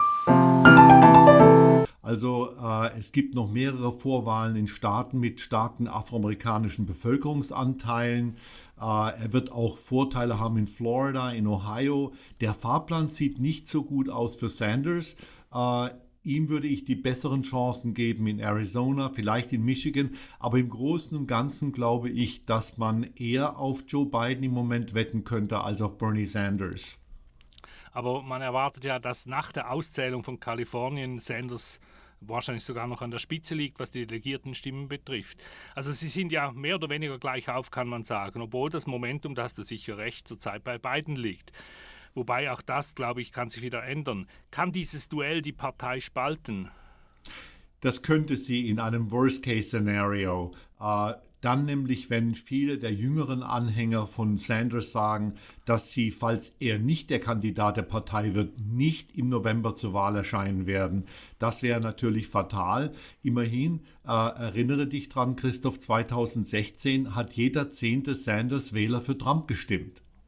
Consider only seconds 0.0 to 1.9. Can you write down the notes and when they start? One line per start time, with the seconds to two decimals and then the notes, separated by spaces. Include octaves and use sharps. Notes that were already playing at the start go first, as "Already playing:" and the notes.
Already playing: D6
0.27 C3 F3
0.65 C3 E3 F6
0.77 A5
0.90 G5
1.02 E3 A5
1.07 C3
1.14 A5
1.27 D5
1.39 C3 E3 A4